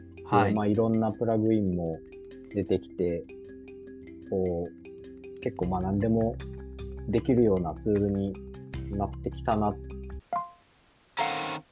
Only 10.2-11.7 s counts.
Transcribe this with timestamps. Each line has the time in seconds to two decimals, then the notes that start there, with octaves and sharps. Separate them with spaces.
10.33 F5 C6
11.19 D#3 C4 C#4 A4 F5 F#5 A#5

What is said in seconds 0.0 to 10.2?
はい。まあいろんなプラグインも出てきて、こう、結構まあ何でもできるようなツールになってきたなっ